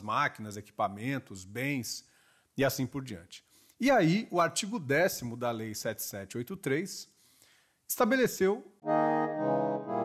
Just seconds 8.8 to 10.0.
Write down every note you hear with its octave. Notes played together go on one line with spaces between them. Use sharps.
D#3 A#3 D#4 G#4 D#5
C#3 E3 G#3 D#4
A#2 G3 A#3 E4 G#4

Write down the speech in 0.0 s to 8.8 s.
máquinas, equipamentos, bens e assim por diante. E aí, o artigo 10 da Lei 7783 estabeleceu